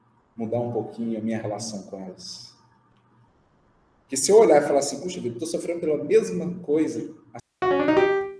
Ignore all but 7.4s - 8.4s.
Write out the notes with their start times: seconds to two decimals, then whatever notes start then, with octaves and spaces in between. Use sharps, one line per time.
7.62 F#4
7.71 C#4
7.79 D4
7.88 D#4
7.97 G4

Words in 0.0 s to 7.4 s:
mudar um pouquinho a minha relação com elas? Que se eu olhar e falar assim, puxa vida, estou sofrendo pela mesma coisa há